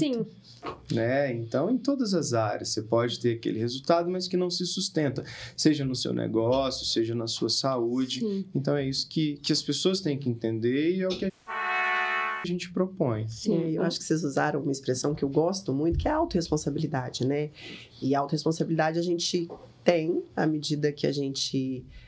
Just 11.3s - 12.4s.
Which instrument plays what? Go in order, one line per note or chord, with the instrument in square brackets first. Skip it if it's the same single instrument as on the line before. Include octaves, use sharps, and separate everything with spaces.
[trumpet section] G#3 A3 F#4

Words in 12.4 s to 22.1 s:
gente propõe. Sim, eu acho que vocês usaram uma expressão que eu gosto muito, que é a autorresponsabilidade, né? E a autorresponsabilidade a gente tem à medida que a gente